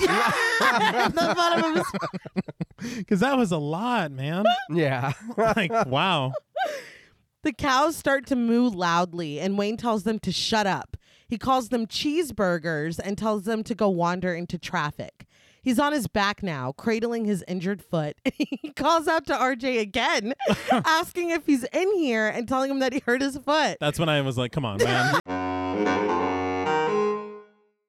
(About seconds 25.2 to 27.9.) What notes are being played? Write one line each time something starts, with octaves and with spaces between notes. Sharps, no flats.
F#2
G#2
F#2
G#2
F2
F#2
D#3
G#3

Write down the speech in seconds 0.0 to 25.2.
At the bottom of his Because that was a lot, man. Yeah. Like, wow. The cows start to moo loudly, and Wayne tells them to shut up. He calls them cheeseburgers and tells them to go wander into traffic. He's on his back now, cradling his injured foot. he calls out to RJ again, asking if he's in here and telling him that he hurt his foot. That's when I was like, come on, man.